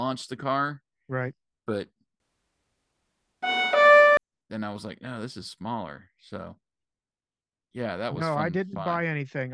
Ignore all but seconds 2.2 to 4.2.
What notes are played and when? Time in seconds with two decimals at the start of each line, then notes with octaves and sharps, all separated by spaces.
3.44 F#5
3.75 D5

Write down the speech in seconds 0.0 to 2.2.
launch the car, Right. but